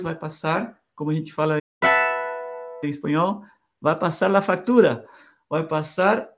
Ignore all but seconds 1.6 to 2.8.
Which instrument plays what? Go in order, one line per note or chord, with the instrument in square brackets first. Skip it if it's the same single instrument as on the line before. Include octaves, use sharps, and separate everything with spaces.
[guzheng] B4 E5 F#5 A5